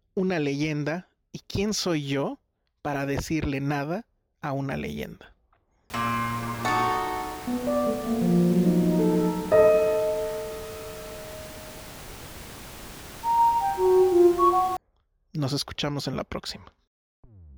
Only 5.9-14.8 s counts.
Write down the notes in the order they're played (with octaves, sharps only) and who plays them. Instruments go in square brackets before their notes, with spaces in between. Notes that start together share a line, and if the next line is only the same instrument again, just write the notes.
[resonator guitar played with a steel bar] A#2
[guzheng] D#4 A4 [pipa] F#4
[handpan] B3
D5
A3
A#3
F3
F#3
D#4
D#4
A4
A4
[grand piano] A4 D#5
[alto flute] A#5
G5
F#4
F4
C#6
F#5